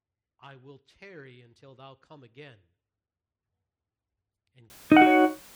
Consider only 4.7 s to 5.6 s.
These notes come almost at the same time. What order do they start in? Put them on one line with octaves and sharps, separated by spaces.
D#4 F#5 F#4 C#5